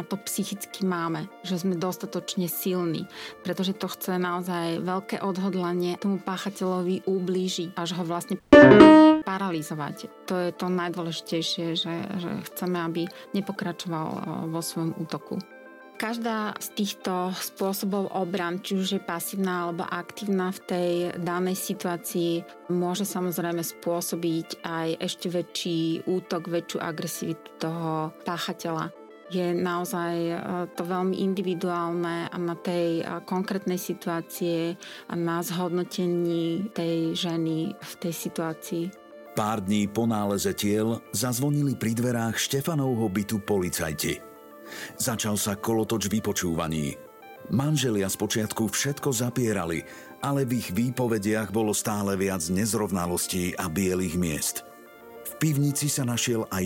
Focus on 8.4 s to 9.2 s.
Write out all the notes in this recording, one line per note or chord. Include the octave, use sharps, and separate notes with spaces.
D4
C3
G#3
D#4